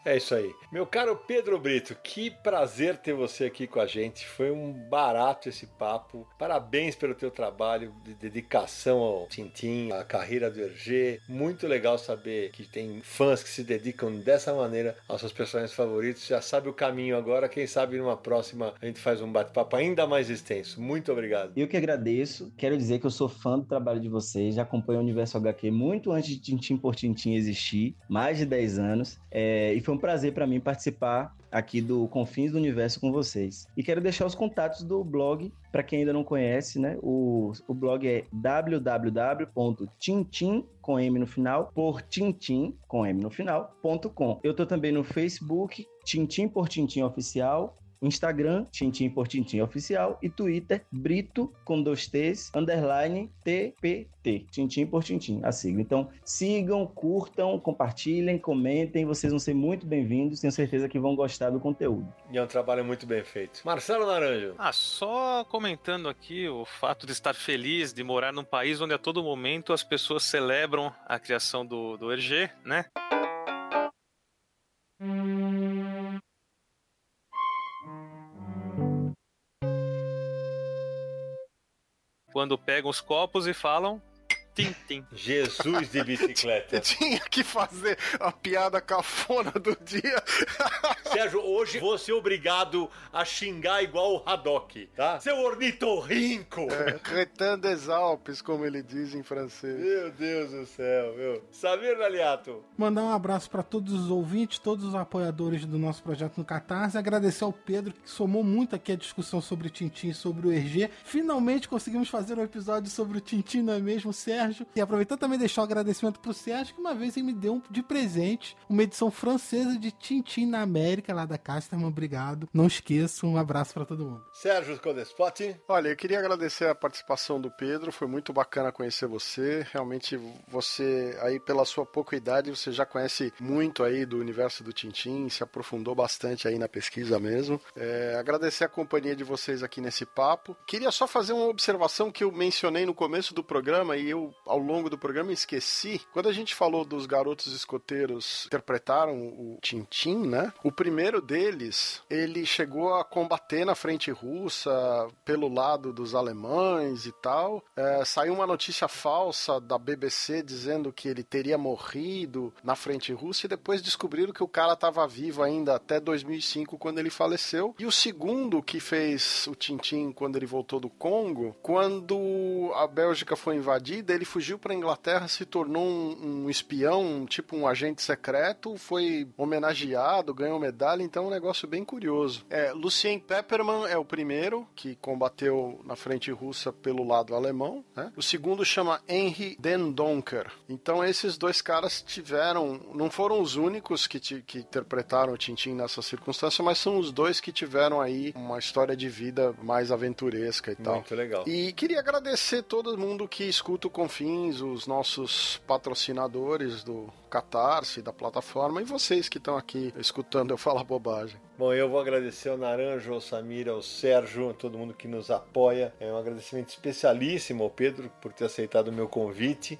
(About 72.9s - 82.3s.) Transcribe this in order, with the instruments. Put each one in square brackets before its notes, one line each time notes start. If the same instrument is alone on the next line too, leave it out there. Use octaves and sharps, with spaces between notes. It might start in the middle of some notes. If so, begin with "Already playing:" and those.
[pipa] F4
D#3 G#3 D4 B4
E3
F#3 C#4 F5
F3 G#3 D4
[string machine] G3
[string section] C6 C#6
D#3
G2 F#3
[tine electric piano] D3 B3
[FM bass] C#3 [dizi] C5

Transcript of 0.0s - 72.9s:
É isso aí. Meu caro Pedro Brito, que prazer ter você aqui com a gente. Foi um barato esse papo. Parabéns pelo teu trabalho de dedicação ao Tintim, à carreira do Hergé. Muito legal saber que tem fãs que se dedicam dessa maneira aos seus personagens favoritos. Já sabe o caminho agora. Quem sabe numa próxima a gente faz um bate-papo ainda mais extenso. Muito obrigado. Eu que agradeço. Quero dizer que eu sou fã do trabalho de vocês. Já acompanho o Universo HQ muito antes de Tintim por Tintim existir. Mais de 10 anos anos. É, e foi um prazer para mim participar aqui do Confins do Universo com vocês. E quero deixar os contatos do blog para quem ainda não conhece, né? O, o blog é www.tintim com M no final, por Tintim com M no final.com. Eu tô também no Facebook, Tintim por Tintim Oficial, Instagram, Tintim por Tintim Oficial e Twitter, Brito com dois T's, underline TPT, Tintim por Tintim, a sigla. Então sigam, curtam, compartilhem, comentem, vocês vão ser muito bem-vindos, tenho certeza que vão gostar do conteúdo. E é um trabalho muito bem feito. Marcelo Naranjo. Ah, só comentando aqui o fato de estar feliz de morar num país onde a todo momento as pessoas celebram a criação do, do Hergé, né?